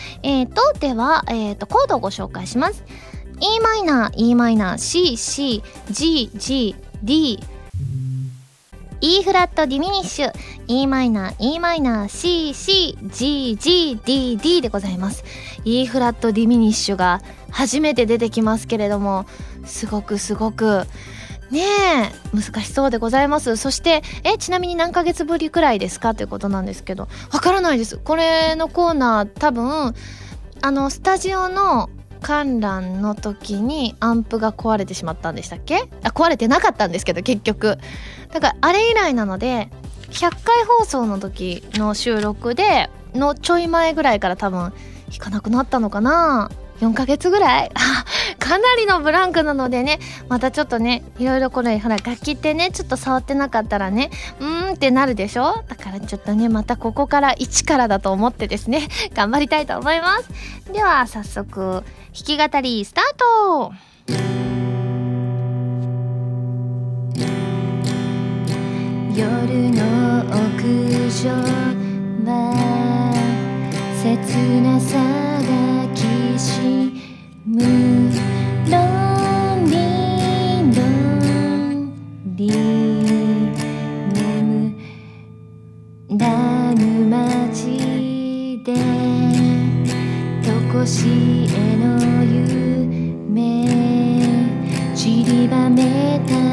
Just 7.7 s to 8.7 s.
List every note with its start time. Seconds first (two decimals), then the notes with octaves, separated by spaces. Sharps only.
7.74 F#2
7.79 C#3
7.85 A#2
7.91 C3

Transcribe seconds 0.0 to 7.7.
えっ、ー、と、では、え、ー、と、コードをご紹介します。E マイナー e マイナー C C G G D